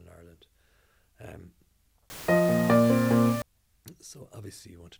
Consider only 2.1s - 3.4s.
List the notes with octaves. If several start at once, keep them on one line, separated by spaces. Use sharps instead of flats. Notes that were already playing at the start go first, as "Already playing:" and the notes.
F3 D#5
A#2
A#2 D5
C4
A#2